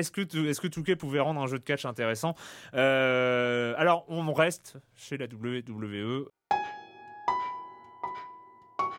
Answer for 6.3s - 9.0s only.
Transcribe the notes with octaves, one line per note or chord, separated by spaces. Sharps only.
G#5
B5
B5
C#6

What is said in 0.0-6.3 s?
Est-ce que est-ce que Touquet pouvait rendre un jeu de catch intéressant? Alors on reste chez la WWE.